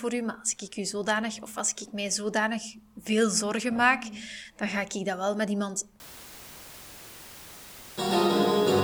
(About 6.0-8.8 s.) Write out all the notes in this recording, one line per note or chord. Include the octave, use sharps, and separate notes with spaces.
G3 A#3 F#4
F3 G3 G#3 A4 D#5
F#2 D3 G#3
G#3
G2 D3 F#3 C#4 D5